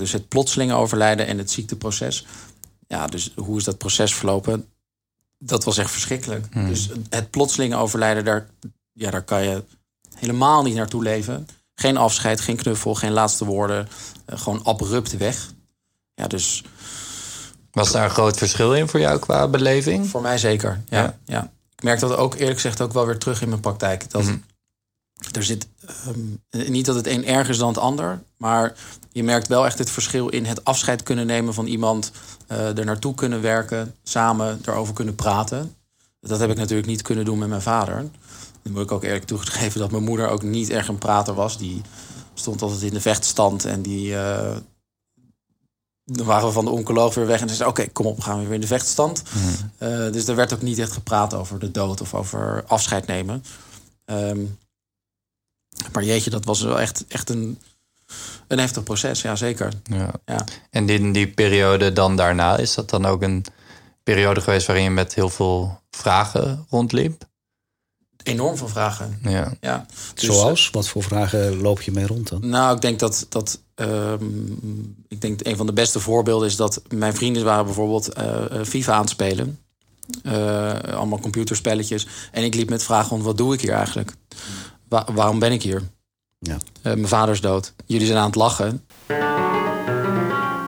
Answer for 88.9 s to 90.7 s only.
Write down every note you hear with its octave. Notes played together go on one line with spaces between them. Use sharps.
D3
D4
F#3
G#4
D#4
B2
G3
F3
C#4
G5